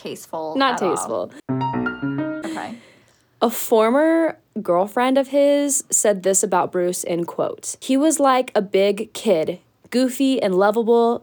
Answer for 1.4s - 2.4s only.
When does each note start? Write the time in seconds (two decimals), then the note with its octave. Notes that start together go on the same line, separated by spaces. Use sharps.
1.49 C3
1.61 A#5
1.73 B1
1.86 F6
2.02 C#3
2.18 D#4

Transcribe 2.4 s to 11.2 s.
Okay. A former girlfriend of his said this about Bruce in quote. He was like a big kid, goofy and lovable,